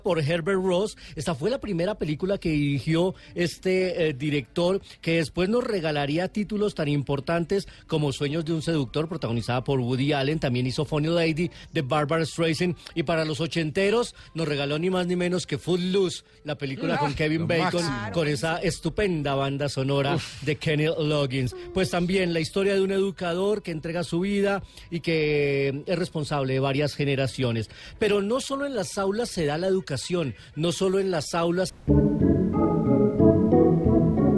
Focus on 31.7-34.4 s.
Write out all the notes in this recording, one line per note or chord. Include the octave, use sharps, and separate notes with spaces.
D2 D3 G#3 D4
F#2 C#3 F#3 A3 E4
E3 A3 D4 G#4
B2 G#3 C#4 G#4
F#2 D3 A3 E4
E3 B3 F#4
E2 B2 A3 E4
D3 G#3 C#4 F#4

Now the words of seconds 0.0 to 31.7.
por Herbert Ross. Esta fue la primera película que dirigió este eh, director que después nos regalaría títulos tan importantes como Sueños de un seductor protagonizada por Woody Allen. También hizo Funny Lady de Barbara Streisand y para los ochenteros nos regaló ni más ni menos que Footloose, la película con Kevin Bacon máximo. con esa estupenda banda sonora de Kenny Loggins. Pues también la historia de un educador que entrega su vida y que es responsable de varias generaciones. Pero no solo en las aulas se da la educación, no solo en las aulas